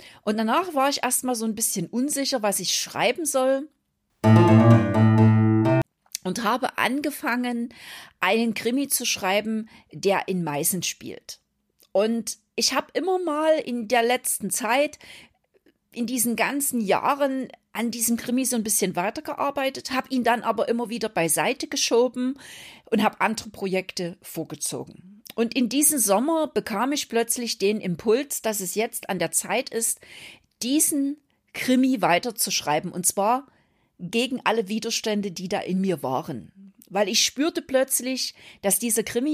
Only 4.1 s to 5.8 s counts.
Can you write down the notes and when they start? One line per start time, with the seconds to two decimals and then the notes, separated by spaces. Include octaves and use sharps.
4.24 A2
4.36 F3
4.47 A2
4.60 A#2
4.70 G2
4.94 A2
5.18 A2
5.65 C3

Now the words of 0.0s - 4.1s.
Und danach war ich erstmal so ein bisschen unsicher, was ich schreiben soll